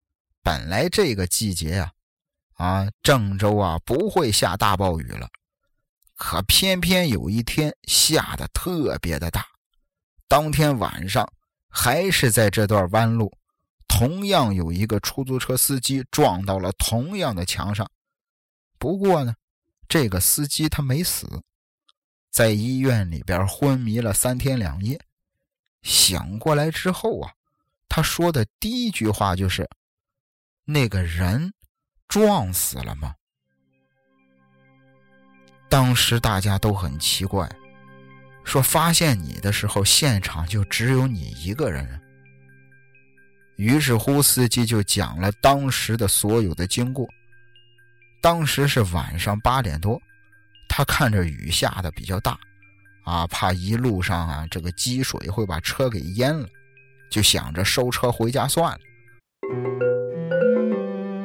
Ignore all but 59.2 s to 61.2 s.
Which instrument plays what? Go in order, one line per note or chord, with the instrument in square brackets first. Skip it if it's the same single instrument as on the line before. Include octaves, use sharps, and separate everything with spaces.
[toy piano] G4
[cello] B2 [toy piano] F#4
[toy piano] G4
B4
[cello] E3
[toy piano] C5
[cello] A3 [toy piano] B4
[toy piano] F#4
[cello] G3 [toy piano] G4